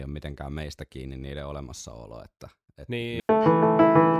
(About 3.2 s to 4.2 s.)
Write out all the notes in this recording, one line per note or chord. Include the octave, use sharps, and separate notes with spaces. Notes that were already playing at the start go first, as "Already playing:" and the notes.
A3
E3
A3
E4
E3